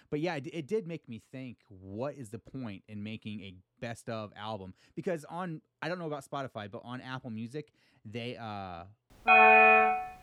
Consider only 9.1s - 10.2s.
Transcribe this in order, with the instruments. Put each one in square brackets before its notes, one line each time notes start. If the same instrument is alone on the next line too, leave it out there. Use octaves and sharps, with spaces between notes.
[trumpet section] A3 [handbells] F#5 [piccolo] D#7